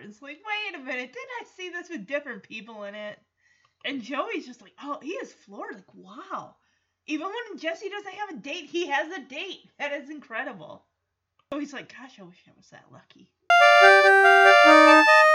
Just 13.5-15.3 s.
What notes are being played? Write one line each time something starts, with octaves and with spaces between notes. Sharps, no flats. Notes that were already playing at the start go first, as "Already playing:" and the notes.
Already playing: F5
D5
G4
G4
F5
D5
D#4
A5
D#5